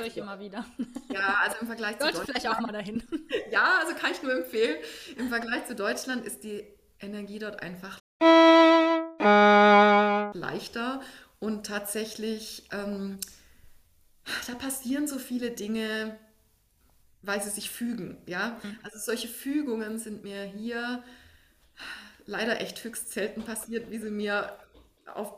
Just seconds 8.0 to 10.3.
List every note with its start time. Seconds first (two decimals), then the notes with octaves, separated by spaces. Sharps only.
8.22 E4
9.21 G#3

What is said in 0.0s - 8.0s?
höre ich immer wieder. Ja, also im Vergleich zu Deutschland. vielleicht auch mal dahin. Ja, also kann ich nur empfehlen. Im Vergleich zu Deutschland ist die Energie dort einfach